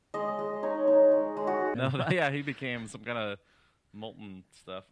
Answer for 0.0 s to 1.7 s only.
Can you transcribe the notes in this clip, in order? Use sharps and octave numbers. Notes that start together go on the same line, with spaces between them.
G#3 D#5
G#3
D#4 C#5
D#4
G#3
G#3
F#4